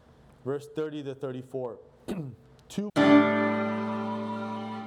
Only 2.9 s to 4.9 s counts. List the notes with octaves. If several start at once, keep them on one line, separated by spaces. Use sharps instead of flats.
A2 G3 D4